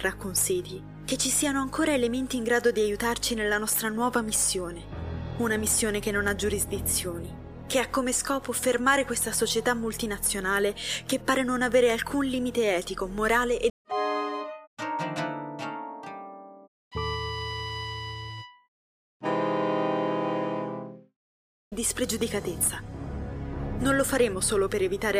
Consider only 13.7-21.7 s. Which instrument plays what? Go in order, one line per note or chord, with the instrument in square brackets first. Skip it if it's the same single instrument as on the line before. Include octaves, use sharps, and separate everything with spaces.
[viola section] D4 D#5 [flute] G#4 [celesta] F#5 [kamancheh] C6
[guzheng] D4 D#4 A#4 C5 C#5
D3 D#3 F3 A#3 D4 E4
D3 A#3 D#4 E4 A4 B4
A3 A#3 C#4 D#4 A4 F5
G3 G4
[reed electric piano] D#2 A4 D6 [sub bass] A2 [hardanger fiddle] B5
[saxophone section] C3 E3 G#3 C4 D#4 G4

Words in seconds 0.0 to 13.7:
Raccoon City, che ci siano ancora elementi in grado di aiutarci nella nostra nuova missione. Una missione che non ha giurisdizioni, che ha come scopo fermare questa società multinazionale che pare non avere alcun limite etico, morale e